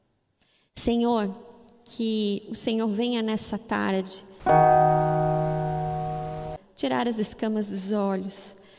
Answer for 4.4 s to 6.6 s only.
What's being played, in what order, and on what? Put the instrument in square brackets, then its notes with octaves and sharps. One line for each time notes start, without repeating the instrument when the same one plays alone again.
[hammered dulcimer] D#3 F#4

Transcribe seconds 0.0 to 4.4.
Senhor, que o Senhor venha nessa tarde